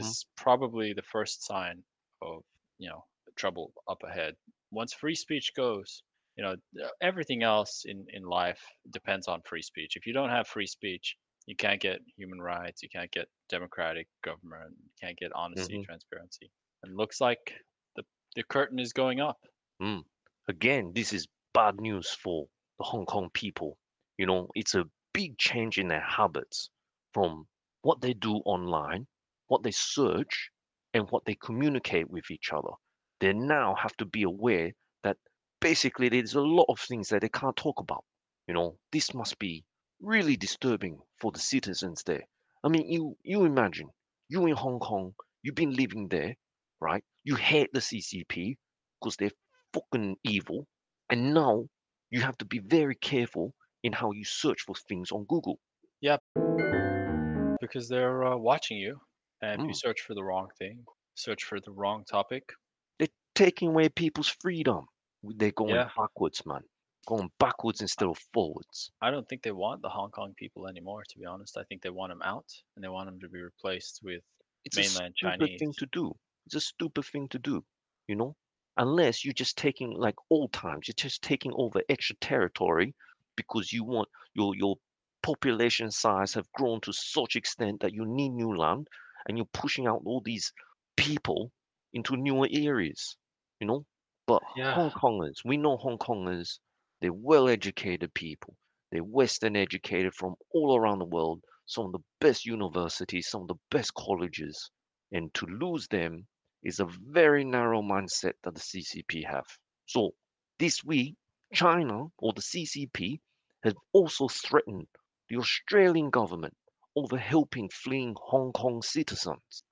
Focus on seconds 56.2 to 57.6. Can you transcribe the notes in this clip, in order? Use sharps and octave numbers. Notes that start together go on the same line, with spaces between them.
D#3 E3 A3 B3 C4
F#4 A4 D5 F#6 C7
G2 C4 F#4 G6 A6
D#2
G#3 C#4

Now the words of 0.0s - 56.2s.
is probably the first sign of you know trouble up ahead. Once free speech goes, you know uh, everything else in in life depends on free speech. If you don't have free speech, you can't get human rights, you can't get democratic government, you can't get honesty, Mhm. transparency. And looks like the the curtain is going up. Mm. Again, this is bad news for the Hong Kong people. You know, it's a big change in their habits from what they do online, what they search, and what they communicate with each other. They now have to be aware that basically there's a lot of things that they can't talk about. You know, this must be really disturbing for the citizens there. I mean, you you imagine you in Hong Kong, you've been living there, right? You hate the CCP because they're fucking evil, and now you have to be very careful in how you search for things on Google. Yeah,